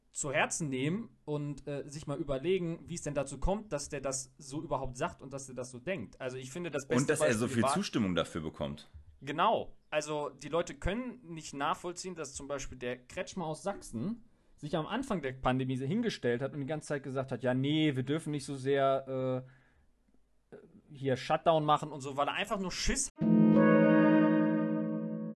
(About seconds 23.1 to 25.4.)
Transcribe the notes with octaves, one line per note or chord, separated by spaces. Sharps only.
E3 F3 A3 D#4
G#3 B4 C#5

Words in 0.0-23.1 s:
zu Herzen nehmen und äh, sich mal überlegen, wie es denn dazu kommt, dass der das so überhaupt sagt und dass der das so denkt. Also ich finde das Beste Und dass Beispiel er so viel war, Zustimmung dafür bekommt. Genau. Also die Leute können nicht nachvollziehen, dass zum Beispiel der Kretschmer aus Sachsen sich am Anfang der Pandemie hingestellt hat und die ganze Zeit gesagt hat, ja, nee, wir dürfen nicht so sehr äh, hier Shutdown machen und so, weil er einfach nur Schiss